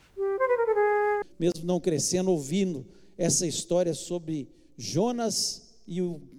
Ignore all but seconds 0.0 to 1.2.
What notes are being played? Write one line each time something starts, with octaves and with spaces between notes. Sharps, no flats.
G4
C5
B4
A#4
A4
G#4